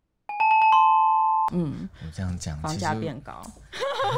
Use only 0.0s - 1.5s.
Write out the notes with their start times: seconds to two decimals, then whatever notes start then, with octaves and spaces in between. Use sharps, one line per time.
0.29 G#5
0.40 A5
0.51 A5
0.62 A5
0.72 C6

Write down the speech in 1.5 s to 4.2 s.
嗯，我这样讲，房价变高，